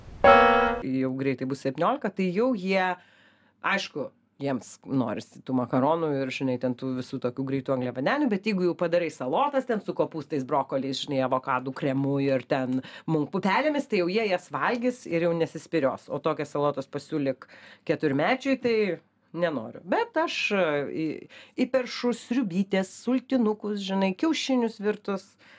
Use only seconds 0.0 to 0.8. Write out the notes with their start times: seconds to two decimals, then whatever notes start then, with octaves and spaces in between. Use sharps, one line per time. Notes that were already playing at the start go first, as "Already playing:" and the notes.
0.24 A#3 B3 C#5 G5 E6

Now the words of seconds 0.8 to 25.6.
jau greitai bus 17, tai jau jie, aišku, jiems norisi tų makaronų ir, žinai, ten tų visų tokių greitų angliavandenių, bet jeigu jau padarai salotas ten su kopūstais, brokoliais, žinai, avokadų kremu ir ten munk pupelėmis, tai jau jie jas valgys ir jau nesispirios. O tokias salotas pasiūlyk keturmečiui, tai nenoriu. Bet aš e, į- įperšu sriubytės, sultinukus, žinai, kiaušinius virtus.